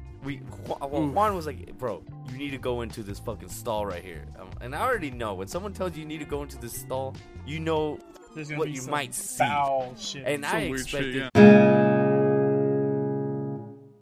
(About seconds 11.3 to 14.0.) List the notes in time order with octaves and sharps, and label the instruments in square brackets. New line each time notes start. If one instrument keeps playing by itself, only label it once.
[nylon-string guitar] A#2 C#3 G#3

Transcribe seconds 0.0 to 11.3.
We Ju- well, Oof. Juan was like, "Bro, you need to go into this fucking stall right here." Um, and I already know when someone tells you you need to go into this stall, you know there's gonna what you might see. shit. And Some I weird shit, expected yeah.